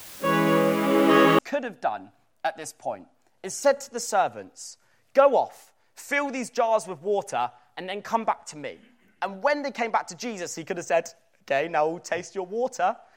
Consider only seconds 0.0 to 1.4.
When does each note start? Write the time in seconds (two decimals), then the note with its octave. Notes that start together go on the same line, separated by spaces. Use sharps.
0.22 E3 G#3 C#4 B4 C#5
1.07 C#5 D#5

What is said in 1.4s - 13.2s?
could have done at this point is said to the servants, Go off, fill these jars with water, and then come back to me. And when they came back to Jesus, he could have said, Okay, now we'll taste your water.